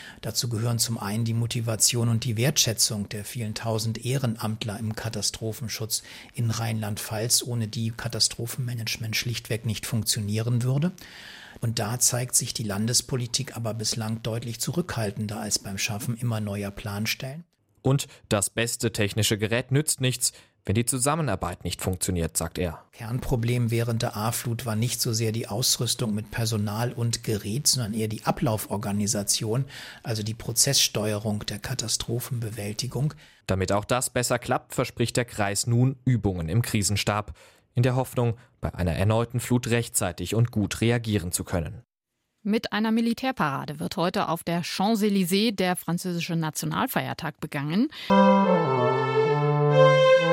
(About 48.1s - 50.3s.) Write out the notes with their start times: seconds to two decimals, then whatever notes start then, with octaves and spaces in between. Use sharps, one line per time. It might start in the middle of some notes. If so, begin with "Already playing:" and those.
Already playing: G3 C5
48.45 F#3 A4
48.56 E3
48.66 C3
48.77 B2
48.88 C3
49.25 E3
49.29 D3
49.72 C5
50.14 E3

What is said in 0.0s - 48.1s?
Dazu gehören zum einen die Motivation und die Wertschätzung der vielen tausend Ehrenamtler im Katastrophenschutz in Rheinland-Pfalz, ohne die Katastrophenmanagement schlichtweg nicht funktionieren würde. Und da zeigt sich die Landespolitik aber bislang deutlich zurückhaltender als beim Schaffen immer neuer Planstellen. Und das beste technische Gerät nützt nichts, wenn die Zusammenarbeit nicht funktioniert, sagt er. Kernproblem während der A-Flut war nicht so sehr die Ausrüstung mit Personal und Gerät, sondern eher die Ablauforganisation, also die Prozesssteuerung der Katastrophenbewältigung. Damit auch das besser klappt, verspricht der Kreis nun Übungen im Krisenstab, in der Hoffnung, bei einer erneuten Flut rechtzeitig und gut reagieren zu können. Mit einer Militärparade wird heute auf der Champs-Élysées der französische Nationalfeiertag begangen.